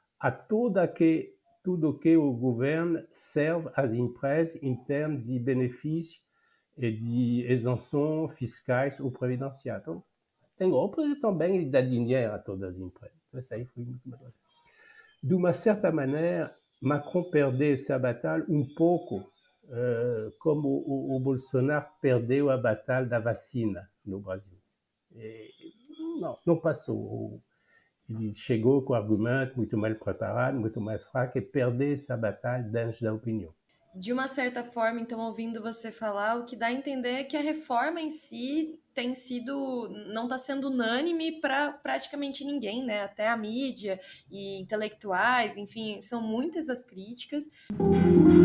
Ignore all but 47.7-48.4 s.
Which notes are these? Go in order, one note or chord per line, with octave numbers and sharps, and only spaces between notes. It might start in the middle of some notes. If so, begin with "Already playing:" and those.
Already playing: G#3
F2 G4
G4
G3
F4
F2 D#4
F4